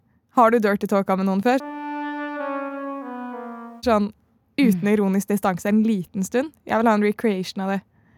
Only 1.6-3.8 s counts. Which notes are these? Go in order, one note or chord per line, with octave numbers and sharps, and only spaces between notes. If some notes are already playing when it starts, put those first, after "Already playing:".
Already playing: D4
C#4
C#4
B3
A#3